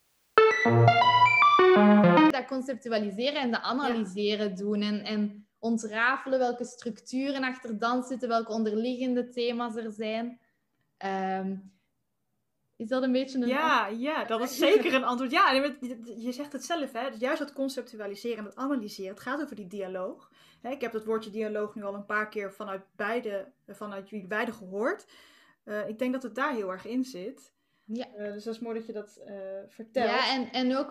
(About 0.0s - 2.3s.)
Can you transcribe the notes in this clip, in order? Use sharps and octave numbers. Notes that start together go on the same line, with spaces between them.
A4
B6
A#2
F5
B5
D7
D6
F#4
G#3
F3
D#4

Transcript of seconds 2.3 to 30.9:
dat conceptualiseren en dat analyseren ja. doen. En, en ontrafelen welke structuren achter dans zitten, welke onderliggende thema's er zijn. Um, is dat een beetje een Ja, ja dat is zeker een antwoord. Ja, je zegt het zelf, hè? juist dat conceptualiseren en het analyseren. Het gaat over die dialoog. Ik heb het woordje dialoog nu al een paar keer vanuit, beide, vanuit jullie beiden gehoord. Uh, ik denk dat het daar heel erg in zit. Ja. Uh, dus dat is mooi dat je dat uh, vertelt. Ja, en, en ook